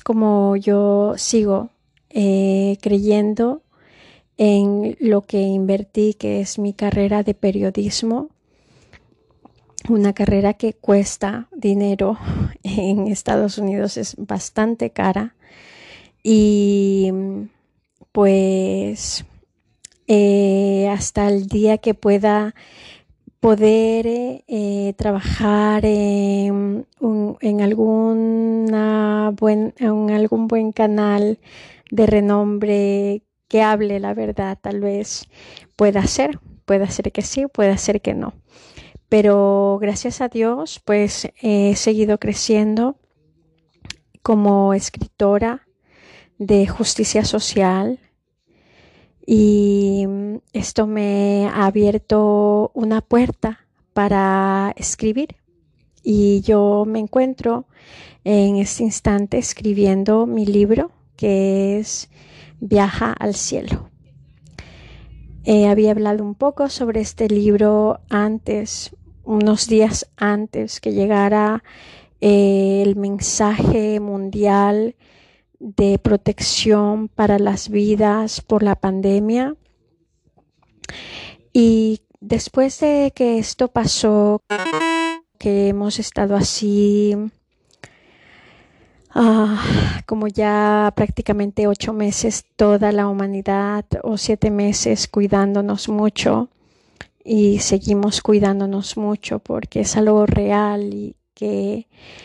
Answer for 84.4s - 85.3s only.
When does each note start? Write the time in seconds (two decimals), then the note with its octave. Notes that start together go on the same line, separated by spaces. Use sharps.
84.50 G#3
84.58 F#3
84.65 E4
84.73 D#3
84.80 E4